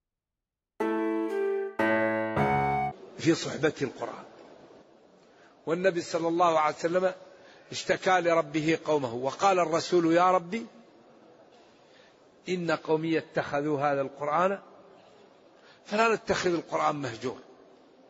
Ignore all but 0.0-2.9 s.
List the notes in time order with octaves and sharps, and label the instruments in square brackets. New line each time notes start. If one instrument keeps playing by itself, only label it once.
[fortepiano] A3 [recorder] E4
[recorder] G4
[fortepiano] A2 [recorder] C#5
[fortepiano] C#2 [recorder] F#5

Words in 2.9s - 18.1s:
في صحبة القرآن. والنبي صلى الله عليه وسلم اشتكى لربه قومه. وقال الرسول يا ربي إن قومي اتخذوا هذا القرآن فلا نتخذ القرآن مهجور